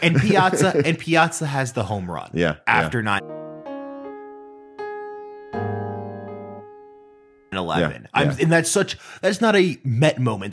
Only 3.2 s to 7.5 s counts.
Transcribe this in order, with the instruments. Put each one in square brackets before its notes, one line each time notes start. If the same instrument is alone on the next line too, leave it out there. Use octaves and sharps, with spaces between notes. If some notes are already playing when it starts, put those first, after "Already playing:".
Already playing: [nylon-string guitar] D#3 A#3 [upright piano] F4
[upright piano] D#4
C#4
G#4
G#4
[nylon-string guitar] G#2 G3 A#3 [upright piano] G#4
[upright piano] G#4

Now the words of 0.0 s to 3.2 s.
and Piazza and Piazza has the home run. Yeah, After yeah.